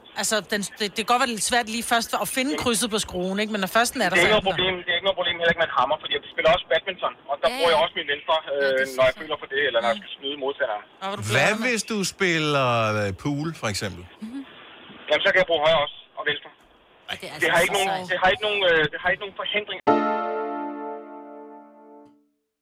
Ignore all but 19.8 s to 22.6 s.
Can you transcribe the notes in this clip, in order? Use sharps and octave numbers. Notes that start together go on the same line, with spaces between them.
A3 D4 F4 A4 D#5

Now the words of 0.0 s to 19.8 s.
Altså, den, det, det kan godt være lidt svært lige først at finde krydset på skruen, ikke? Men når først den er der, Det er ikke noget problem, det er ikke noget problem heller ikke med en hammer, fordi jeg spiller også badminton, og der Ja, bruger jeg ja. også min venstre, øh, når jeg føler for det, eller når jeg skal snyde modstanderen. Hvad hvis du spiller øh, pool, for eksempel? Jamen, så kan jeg bruge højre også, og venstre. Det, Det har altså ikke nogen, det har ikke nogen, øh, det har ikke nogen forhindring.